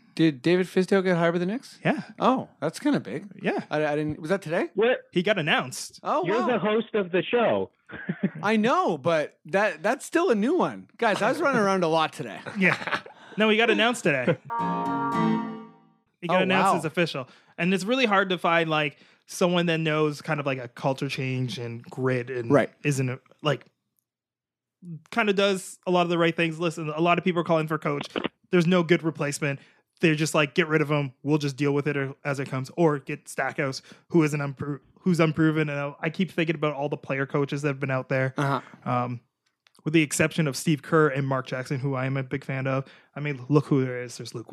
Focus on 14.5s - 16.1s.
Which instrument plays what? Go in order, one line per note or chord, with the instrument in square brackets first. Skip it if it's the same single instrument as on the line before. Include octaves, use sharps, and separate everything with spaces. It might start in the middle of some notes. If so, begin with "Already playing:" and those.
Already playing: [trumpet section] A#3
[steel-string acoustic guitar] F3 G#3 C#4
[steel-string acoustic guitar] C#3 [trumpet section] A#3
[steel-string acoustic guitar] E3 A3 C4 E4